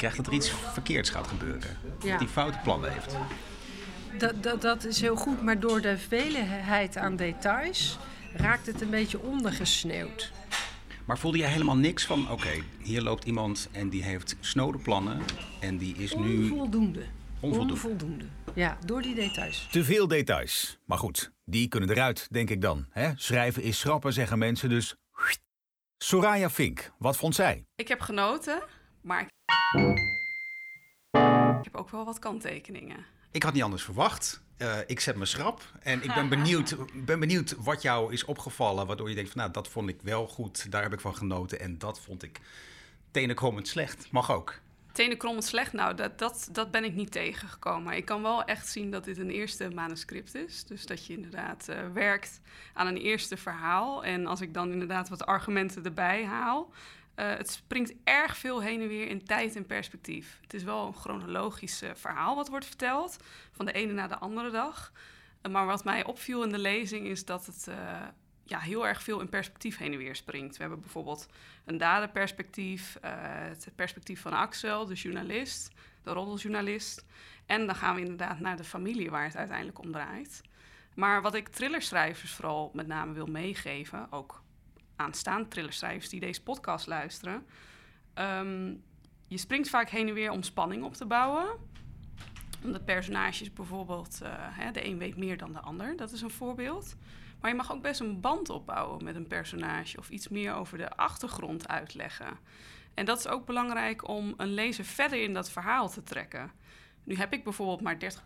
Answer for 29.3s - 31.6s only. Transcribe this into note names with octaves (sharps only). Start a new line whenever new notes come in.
A#5 C#6 F6 F#6
C#2 G2 C#7
C7
B2 D3 A3 F#4 G#4 D5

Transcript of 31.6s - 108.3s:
heb ook wel wat kanttekeningen. Ik had niet anders verwacht. Uh, ik zet me schrap en ik ben benieuwd, ben benieuwd wat jou is opgevallen, waardoor je denkt van nou, dat vond ik wel goed, daar heb ik van genoten en dat vond ik tenenkrommend slecht. Mag ook. Tenenkrommend slecht, nou, dat, dat, dat ben ik niet tegengekomen. Ik kan wel echt zien dat dit een eerste manuscript is. Dus dat je inderdaad uh, werkt aan een eerste verhaal. En als ik dan inderdaad wat argumenten erbij haal, uh, het springt erg veel heen en weer in tijd en perspectief. Het is wel een chronologisch verhaal wat wordt verteld, van de ene naar de andere dag. Maar wat mij opviel in de lezing is dat het ja, heel erg veel in perspectief heen en weer springt. We hebben bijvoorbeeld een daderperspectief, het perspectief van Axel, de journalist, de roddeljournalist. En dan gaan we inderdaad naar de familie waar het uiteindelijk om draait. Maar wat ik thrillerschrijvers vooral met name wil meegeven, ook aanstaan, thrillerschrijvers die deze podcast luisteren. Um, je springt vaak heen en weer om spanning op te bouwen. Omdat personages bijvoorbeeld, uh, hè, de een weet meer dan de ander, dat is een voorbeeld. Maar je mag ook best een band opbouwen met een personage of iets meer over de achtergrond uitleggen. En dat is ook belangrijk om een lezer verder in dat verhaal te trekken. Nu heb ik bijvoorbeeld maar 30